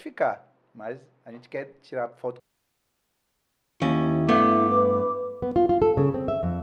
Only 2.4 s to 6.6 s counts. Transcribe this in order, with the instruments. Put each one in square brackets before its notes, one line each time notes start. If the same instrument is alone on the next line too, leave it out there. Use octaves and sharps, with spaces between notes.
[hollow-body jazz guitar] D#2 C#4 [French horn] E4
[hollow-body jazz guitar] G2 A3 B3 [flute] D6
[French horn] B4
[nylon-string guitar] B3
F4
F4
A4
C#3
C4
E5
F2